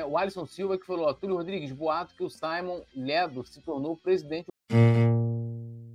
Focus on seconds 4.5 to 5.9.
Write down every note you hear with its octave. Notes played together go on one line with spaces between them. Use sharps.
A#2